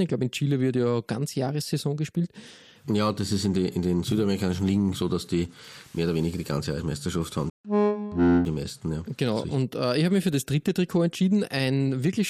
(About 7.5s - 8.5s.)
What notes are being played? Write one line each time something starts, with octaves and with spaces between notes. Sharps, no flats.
G#3
F2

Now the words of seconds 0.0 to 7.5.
ich glaube in Chile wird ja ganz Jahressaison gespielt, ja, das ist in, die, in den südamerikanischen Ligen so, dass die mehr oder weniger die ganze Jahresmeisterschaft haben,